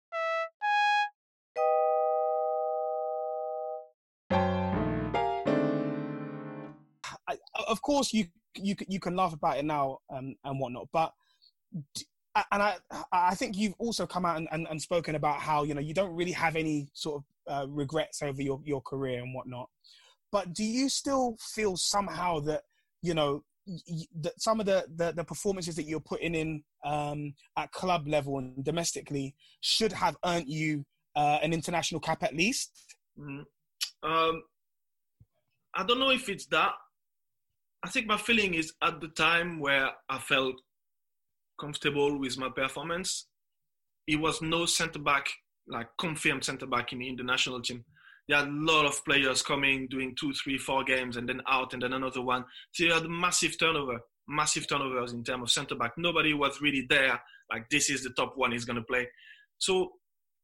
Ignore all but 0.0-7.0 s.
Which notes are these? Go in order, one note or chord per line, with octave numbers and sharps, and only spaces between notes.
E5
G#5
B4 D#5 G5 D#6
F#2 C5 C#5 G5 A5
A#1 D#3 A3
G4 A#4 F5 G#5
D3 D#3 G#3 A3 C4 D4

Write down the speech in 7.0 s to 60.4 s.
I, of course you you you can laugh about it now um, and whatnot, but and I I think you've also come out and, and, and, spoken about how you know you don't really have any sort of uh, regrets over your your career and whatnot. But do you still feel somehow that you know that some of the, the, the performances that you're putting in um, at club level and domestically should have earned you uh, an international cap at least? Mm-hmm. Um, I don't know if it's that. I think my feeling is at the time where I felt comfortable with my performance, it was no centre back, like confirmed centre back in, the national team. There are a lot of players coming, doing two, three, four games, and then out, and then another one. So you had massive turnover, massive turnovers in terms of centre back. Nobody was really there, like this is the top one he's going to play. So